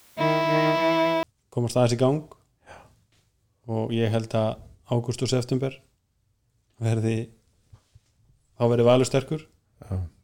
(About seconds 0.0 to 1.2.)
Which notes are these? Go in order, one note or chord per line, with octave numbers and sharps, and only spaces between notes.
D#3 E4
D#3
E3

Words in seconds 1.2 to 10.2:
komast aðeins í gang. Og ég held að ágúst og september verði þá verði valur sterkur. Já.